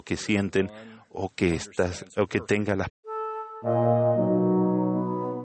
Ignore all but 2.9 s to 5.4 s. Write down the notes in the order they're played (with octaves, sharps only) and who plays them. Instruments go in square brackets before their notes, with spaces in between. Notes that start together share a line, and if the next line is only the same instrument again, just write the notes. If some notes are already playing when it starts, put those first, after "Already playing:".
[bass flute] A4
[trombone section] A#2 [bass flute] D#5
[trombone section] B2 F#3 [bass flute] D#4
[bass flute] B3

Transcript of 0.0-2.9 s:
que sienten o que, o que tenga las